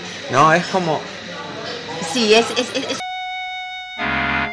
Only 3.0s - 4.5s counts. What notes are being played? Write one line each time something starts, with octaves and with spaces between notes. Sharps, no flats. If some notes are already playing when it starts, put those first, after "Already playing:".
Already playing: F#5
D2 C#3 G#3 B3 D4 F5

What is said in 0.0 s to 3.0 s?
¿no? Es como Sí, es, es,